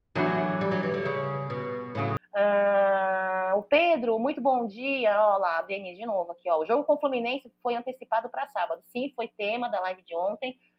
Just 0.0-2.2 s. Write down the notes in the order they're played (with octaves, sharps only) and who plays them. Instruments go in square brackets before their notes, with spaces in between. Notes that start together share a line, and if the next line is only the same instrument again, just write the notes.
[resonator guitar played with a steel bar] A2 E3 B3 D4 F#4 [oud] F#3
[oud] G3
F#3
E3
D3
C#3
B2
[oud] A2 [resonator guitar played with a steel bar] C#3 F#3